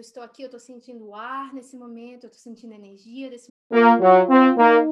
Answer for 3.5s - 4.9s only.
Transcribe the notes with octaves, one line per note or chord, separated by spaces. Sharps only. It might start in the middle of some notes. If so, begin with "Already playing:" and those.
A#3 F4
F#3
C4
A#3 D#4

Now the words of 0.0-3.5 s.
Eu estou aqui, eu estou sentindo o ar nesse momento, eu estou sentindo energia nesse